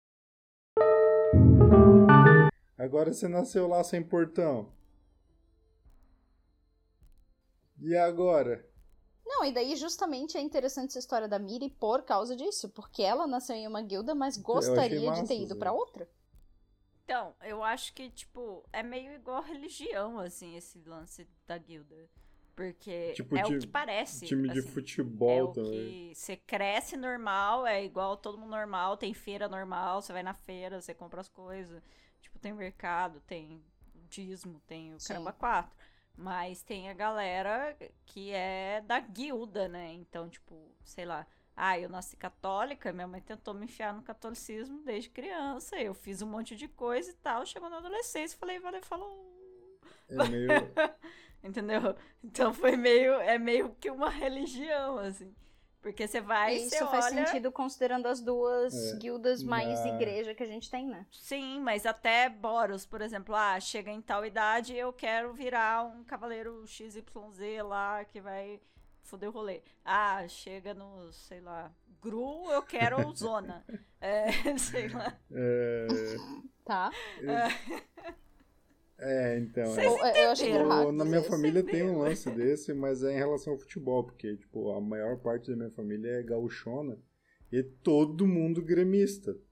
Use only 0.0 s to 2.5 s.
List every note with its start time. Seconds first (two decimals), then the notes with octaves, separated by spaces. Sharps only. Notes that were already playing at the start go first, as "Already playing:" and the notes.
0.77 A4 D#5
1.33 F2 G#2 B2
1.56 D#2 A#2 G#4
1.71 G#3 A3 G4
2.09 C#3 A5 D6 F#6
2.24 D#3 G#4 A6